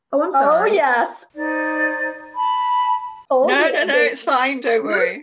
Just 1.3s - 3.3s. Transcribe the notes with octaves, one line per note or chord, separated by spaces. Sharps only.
D#4 C5 D5
A5 B5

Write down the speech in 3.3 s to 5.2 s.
Oh No, no, yeah. no, it's fine. Don't Most worry.